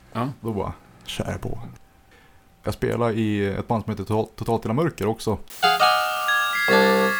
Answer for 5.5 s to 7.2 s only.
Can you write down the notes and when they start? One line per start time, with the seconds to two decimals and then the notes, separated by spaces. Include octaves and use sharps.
5.63 G#4 F5 F#5
5.80 D#5 F#5 G#5 D6 F6 F7
6.28 G#6
6.53 B6 C7
6.68 C2 D4 C#6 A6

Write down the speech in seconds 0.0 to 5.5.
Ja. Då bara kör jag på. Jag spelar i ett band som heter Total- Totalt Hela Mörker också.